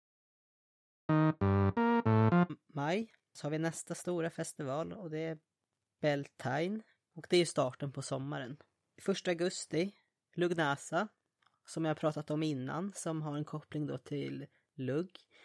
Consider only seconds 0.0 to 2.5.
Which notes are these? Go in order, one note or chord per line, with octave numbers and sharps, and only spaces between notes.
D#3
G2
A#3
A2
F3